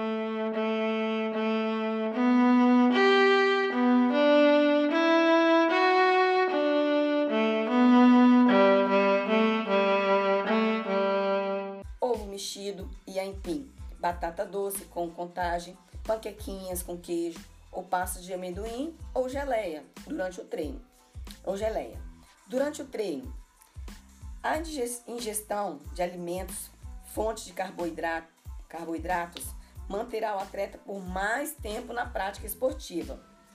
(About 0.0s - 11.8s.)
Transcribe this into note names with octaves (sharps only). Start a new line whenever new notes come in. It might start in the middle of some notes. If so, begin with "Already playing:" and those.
Already playing: A3
A3
A3
B3
G4
B3
D4
E4
F#4
D4
A3
B3
G3
G3
A3
G3
A3
G3